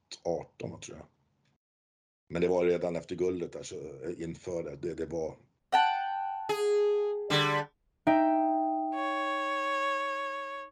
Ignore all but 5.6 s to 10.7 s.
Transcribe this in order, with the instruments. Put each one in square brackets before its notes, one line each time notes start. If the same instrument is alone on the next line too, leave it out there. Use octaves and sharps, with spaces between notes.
[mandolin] F#5 G5 A5
[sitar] G#4
D3 G3
[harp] D#4 E5 G5
[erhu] C#5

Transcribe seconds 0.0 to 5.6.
18 tror jag. Men det var redan efter guldet där så inför det, det, det var,